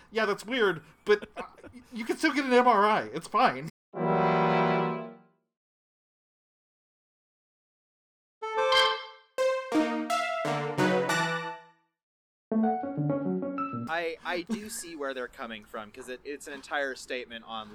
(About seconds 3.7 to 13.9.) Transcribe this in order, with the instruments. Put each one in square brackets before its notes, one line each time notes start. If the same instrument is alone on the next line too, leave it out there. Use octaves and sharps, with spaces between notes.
[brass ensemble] E3 F#3 G3 A#3 E4 F4
[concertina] A4
A4 C5 D6
[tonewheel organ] C6 G6
[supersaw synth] C5
A#3 D#4
E5 F5
D3 A#3
C#3 F#3 D#4 B4
E3 A5 D6 F#6 A#6
[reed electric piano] A3
F#5
C#4
D3
C#4
F#3
C#4
E6
A#2